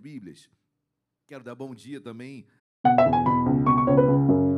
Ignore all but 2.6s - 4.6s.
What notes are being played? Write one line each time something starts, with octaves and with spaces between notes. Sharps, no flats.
B2 F#5
E5
E2
G#5
B2 B5
C#2
B2 C#6
C#6
C#2 C#5
B4
C#3
F#2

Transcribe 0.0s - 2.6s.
Bíblias. Quero dar bom dia também